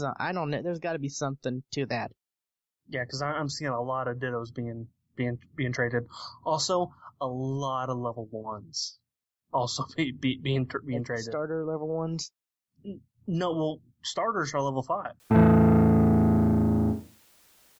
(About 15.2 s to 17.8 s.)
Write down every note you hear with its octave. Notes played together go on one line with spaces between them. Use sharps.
E2 A2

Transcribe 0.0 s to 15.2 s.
I don't know. There's got to be something to that. Yeah, because I'm seeing a lot of Dittos being being being traded. Also, a lot of level ones also be, be, being being Like traded. Starter level ones. no, well, starters are level five.